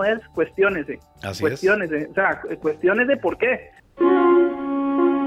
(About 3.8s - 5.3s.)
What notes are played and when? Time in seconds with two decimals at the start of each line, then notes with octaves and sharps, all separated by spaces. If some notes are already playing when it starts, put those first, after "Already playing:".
3.99 C#4 F4
4.08 F#4
4.17 F4
4.49 C#4
4.98 F4